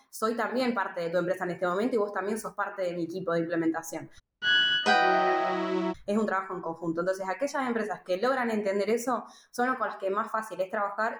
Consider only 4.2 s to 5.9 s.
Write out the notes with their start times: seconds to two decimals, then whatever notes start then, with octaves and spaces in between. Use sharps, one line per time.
4.44 F#6 G#6
4.86 F#3 E4 B4 D#5 F#5 G5